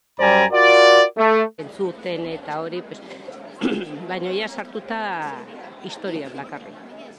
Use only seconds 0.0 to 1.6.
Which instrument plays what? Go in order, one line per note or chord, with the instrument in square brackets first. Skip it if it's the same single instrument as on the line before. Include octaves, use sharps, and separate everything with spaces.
[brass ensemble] F#2 G3 C5 D5 G#5 A#5
F4 F#4 A#4 D5
A3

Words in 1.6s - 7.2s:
entzuten eta hori, baina ja sartuta historia bakarri.